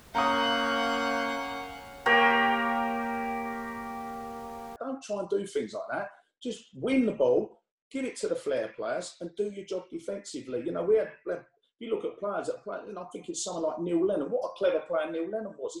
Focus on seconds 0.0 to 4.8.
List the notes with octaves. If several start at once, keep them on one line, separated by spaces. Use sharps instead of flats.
A#3 C#4 F5 F#5 A#5 D#6 G6
A#3 G4 A#4 C#5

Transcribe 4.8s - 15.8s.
Don't try and do things like that. Just win the ball, give it to the flair players, and do your job defensively. You know, we had, you look at players that play, and I think it's someone like Neil Lennon. What a clever player Neil Lennon was.